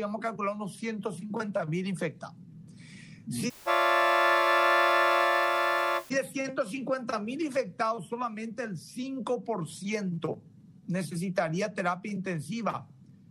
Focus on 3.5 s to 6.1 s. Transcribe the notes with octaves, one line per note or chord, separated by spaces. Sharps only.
F4 C#5 D5 E5 F5 A5